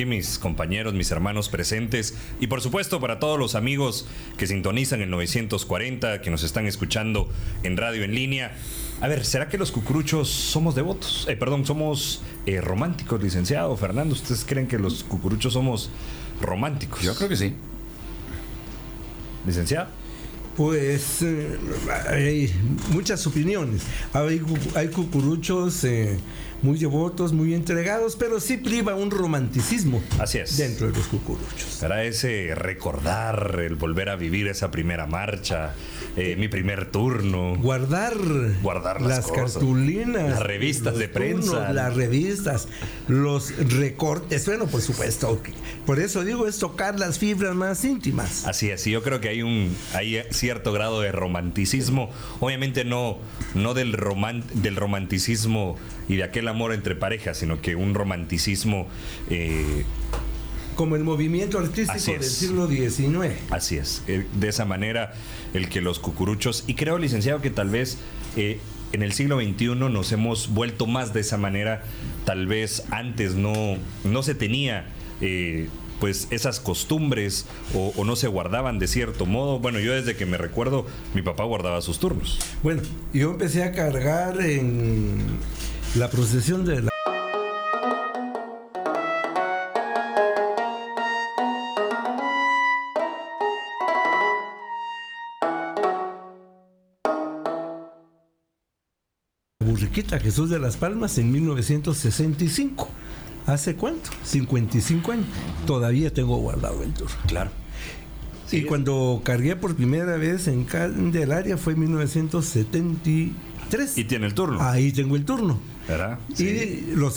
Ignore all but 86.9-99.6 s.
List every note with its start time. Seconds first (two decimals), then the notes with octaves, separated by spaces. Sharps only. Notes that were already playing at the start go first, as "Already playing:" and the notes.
Already playing: D#5
87.06 F#3
87.34 G#3
87.73 A#3
87.83 B3
87.91 A#3
88.15 B3
88.35 A#3
88.75 F#3
88.86 D#3
88.95 E3 E5
89.24 E3
89.36 F#3 F#5
89.75 A#3 G#5
89.96 A#3
90.17 G#3
90.36 G#3
90.57 A#3 A#5
90.97 A#3 A#5
91.37 B3 A#5
91.77 G#3
91.91 A#3
92.05 B3
92.18 C#4 B5
92.96 D#4
92.99 E4 A#5
93.40 G#4 A#5
93.80 F#4 B5
93.88 E4
93.95 F#4
94.05 E3
94.13 F#3
94.21 G#3
94.62 A#5
95.42 E3 F#5
95.77 G#3
95.83 F#3
97.05 D#3
97.46 E3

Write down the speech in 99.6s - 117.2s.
burriquita Jesús de las Palmas en 1965. ¿Hace cuánto? 55 años. Todavía tengo guardado el turno. Claro. y cuando cargué por primera vez en Candelaria fue en 1973. Y tiene el turno. Ahí tengo el turno. Y los